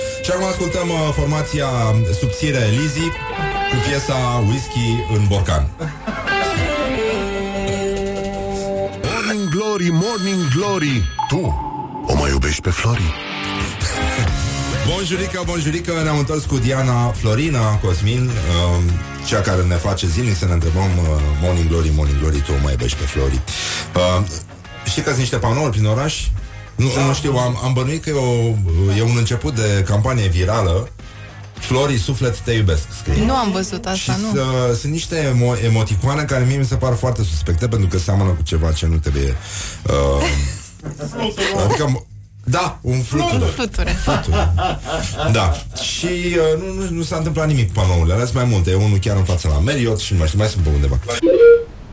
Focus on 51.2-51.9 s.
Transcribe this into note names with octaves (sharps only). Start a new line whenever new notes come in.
E4
C5
F#4
A#4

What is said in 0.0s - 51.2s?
Și acum ascultăm uh, formația subțire Lizzy cu piesa Whisky în borcan. Glory, Morning Glory. Tu o mai iubești pe Flori? Bonjurică, bonjurică, ne-am întors cu Diana Florina Cosmin, uh, cea care ne face zilnic să ne întrebăm uh, Morning Glory, Morning Glory, tu o mai iubești pe Flori. Uh, știi că sunt niște panouri prin oraș? Nu, nu știu, am, am bănuit că e, o, e un început de campanie virală Flori, suflet, te iubesc, scrie. Nu am văzut Și asta, nu. s- sunt niște emo- emoticoane care mie mi se par foarte suspecte pentru că seamănă cu ceva ce nu trebuie. Uh, adică, da, un fluture. Fluture. Fluture. Da. Și uh, nu, nu, nu s-a întâmplat nimic cu panourile. Alea sunt mai multe. E unul chiar în fața la Marriott și nu mai știu, mai sunt pe undeva.